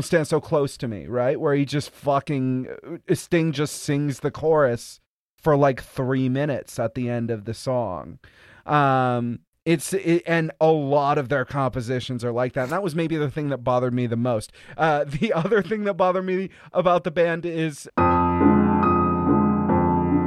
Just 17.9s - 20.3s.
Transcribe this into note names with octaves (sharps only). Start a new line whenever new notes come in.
F2 D#6
D3 F3 G#3
F2 D#6
D3 F3 G#3
F2
D3